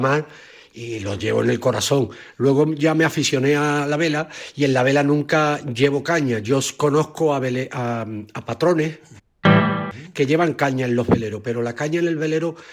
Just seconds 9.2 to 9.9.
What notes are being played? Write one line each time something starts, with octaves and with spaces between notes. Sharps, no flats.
A2 E3 G3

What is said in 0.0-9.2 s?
mar y lo llevo en el corazón. Luego ya me aficioné a la vela y en la vela nunca llevo caña. Yo conozco a, vele- a- a patrones